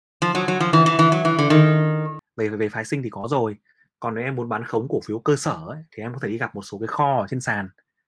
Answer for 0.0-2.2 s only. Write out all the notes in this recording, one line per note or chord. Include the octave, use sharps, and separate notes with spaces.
F3
F#3
F#3
F3
E3
E3
E3
F#3
E3
D3
D#3